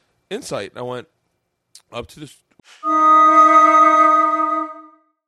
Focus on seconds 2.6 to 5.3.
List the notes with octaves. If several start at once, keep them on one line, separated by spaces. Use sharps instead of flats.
D#4 E5 D#6